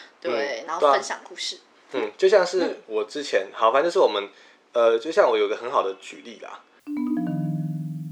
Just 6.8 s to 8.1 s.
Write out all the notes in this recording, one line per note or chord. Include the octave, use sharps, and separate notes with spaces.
D4
B3
D#4
F3
D#3